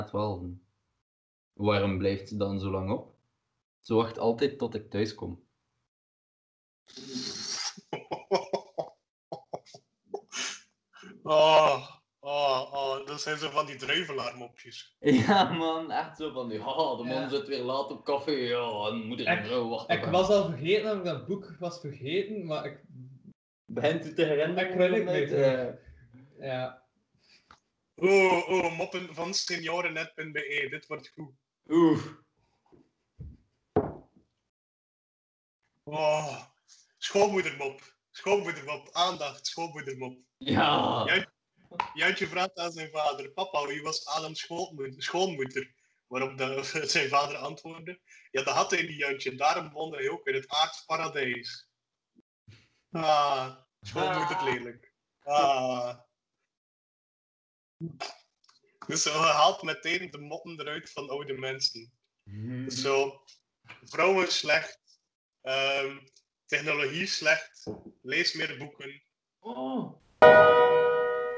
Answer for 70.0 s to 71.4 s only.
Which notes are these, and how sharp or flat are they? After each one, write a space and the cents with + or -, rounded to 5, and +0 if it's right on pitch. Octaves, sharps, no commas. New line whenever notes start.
B4 -30 D#5 +0 F#5 +0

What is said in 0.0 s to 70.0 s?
twaalfen. Waarom blijft ze dan zo lang op? Ze wacht altijd tot ik thuis kom. Oh, oh, oh, dat zijn zo van die druivelaarmopjes. Ja man, echt zo van die, haha, de man Ja. zit weer laat op café, ja, en moeder en Ik- vrouw wachten. ik was al vergeten dat ik dat boek was vergeten, maar ik. Begint u te herinneren? Met, terug. eh, Ja. Oh, oh, moppen van seniorennet.be, dit wordt goed. Oeh. Oh, schoonmoedermop. Schoonmoedermop, aandacht, schoonmoedermop. Ja. Ja. Jantje vraagt aan zijn vader, papa, wie was Adams schoonmoeder? schoonmoeder? Waarop de, zijn vader antwoordde, ja, dat had hij niet, Jantje, daarom woonde hij ook in het aardsparadijs. Ah, schoonmoeder Ah. lelijk. Ah. Dus zo haalt meteen de motten eruit van oude mensen. Dus Zo, vrouwen slecht, ehm, technologie slecht, lees meer boeken. Oh.